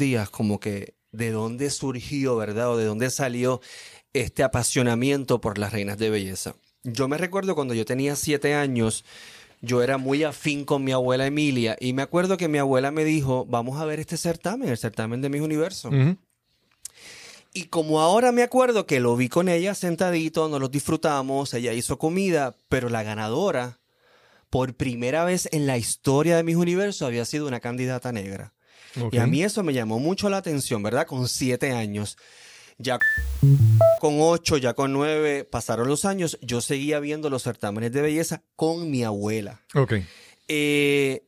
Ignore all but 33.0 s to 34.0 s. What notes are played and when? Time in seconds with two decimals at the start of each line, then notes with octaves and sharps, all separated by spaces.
33.01 A6
33.18 C2
33.43 C#3
33.60 A2
33.81 E5